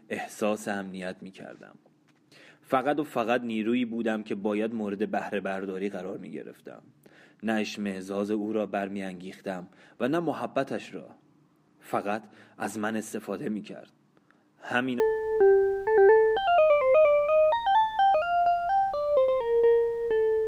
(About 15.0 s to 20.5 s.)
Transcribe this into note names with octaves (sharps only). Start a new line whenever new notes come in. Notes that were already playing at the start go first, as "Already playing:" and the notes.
Already playing: A4
G4
A4
G4
A4
G5
F5
D#5
D5
C5
D#5
D5
D#5
A#5
G5
A5
G5
D#5
F5
F5
G5
D5
C5
C5
A#4
A#4
A4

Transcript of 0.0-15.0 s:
احساس امنیت می‌کردم. فقط و فقط نیرویی بودم که باید مورد بهره برداری قرار می گرفتم نه اشمعزاز او را برمیانگیختم و نه محبتش را. فقط از من استفاده می کرد همین